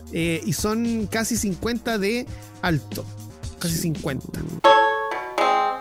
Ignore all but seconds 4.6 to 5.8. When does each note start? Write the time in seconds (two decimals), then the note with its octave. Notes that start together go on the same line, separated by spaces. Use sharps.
4.64 A4 C#5
5.11 B2
5.38 G#3 C4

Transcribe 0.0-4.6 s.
Eh, y son casi 50 de alto. casi 50.